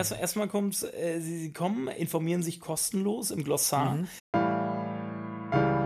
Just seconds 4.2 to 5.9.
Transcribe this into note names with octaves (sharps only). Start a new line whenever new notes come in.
A2 E3 G3 F5
C#2 C#3 E3 G3 F5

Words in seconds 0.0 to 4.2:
erst erstmal kommt äh, sie kommen, informieren sich kostenlos im Glossar, mhm.